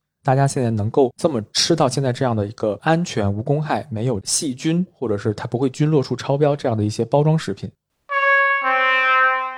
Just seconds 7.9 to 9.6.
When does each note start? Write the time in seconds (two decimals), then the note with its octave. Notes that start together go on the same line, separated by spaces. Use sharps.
8.11 C#5
8.64 C4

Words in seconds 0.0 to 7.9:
大家现在能够这么吃到现在这样的一个安全、无公害、没有细菌，或者是它不会菌落数超标这样的一些包装食品。